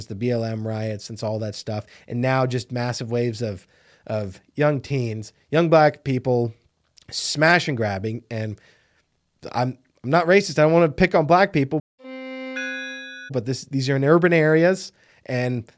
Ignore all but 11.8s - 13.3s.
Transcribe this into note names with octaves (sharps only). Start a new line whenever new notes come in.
C4
F#6 G#6 D#7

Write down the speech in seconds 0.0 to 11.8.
the BLM riots, since all that stuff, and now just massive waves of of young teens, young black people smash and grabbing. And I'm I'm not racist. I don't want to pick on black people,